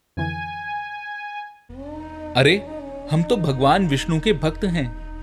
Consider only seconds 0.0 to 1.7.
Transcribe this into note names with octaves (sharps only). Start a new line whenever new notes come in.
F2 D3 E3 G#5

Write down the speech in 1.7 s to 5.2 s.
अरे, हम तो भगवान विष्णु के भक्त हैं।